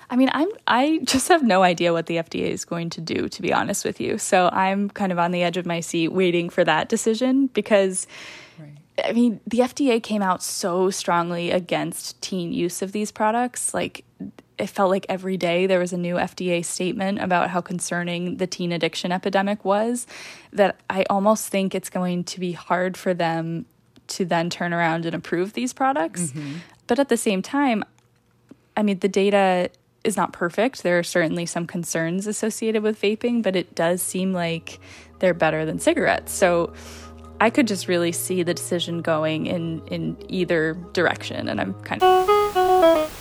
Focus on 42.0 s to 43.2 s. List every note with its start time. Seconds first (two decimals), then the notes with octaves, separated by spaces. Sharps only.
42.01 F#4
42.28 G#4
42.55 F#4
42.68 F#4
42.82 E4
42.95 D#4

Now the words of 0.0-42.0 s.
I mean, I'm I just have no idea what the FDA is going to do, to be honest with you. So I'm kind of on the edge of my seat, waiting for that decision because. I mean, the FDA came out so strongly against teen use of these products. Like, it felt like every day there was a new FDA statement about how concerning the teen addiction epidemic was that I almost think it's going to be hard for them to then turn around and approve these products. Mm-hmm. But at the same time, I mean, the data is not perfect. There are certainly some concerns associated with vaping, but it does seem like they're better than cigarettes. So I could just really see the decision going in in either direction and I'm kind